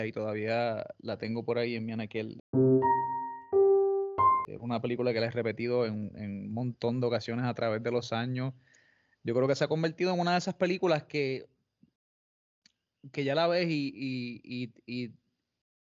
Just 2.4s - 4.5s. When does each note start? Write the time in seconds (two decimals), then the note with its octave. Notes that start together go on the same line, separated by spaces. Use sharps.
2.53 C3
2.82 A#5
3.52 G4
4.18 C6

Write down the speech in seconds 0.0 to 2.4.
y todavía la tengo por ahí en mi anaquel.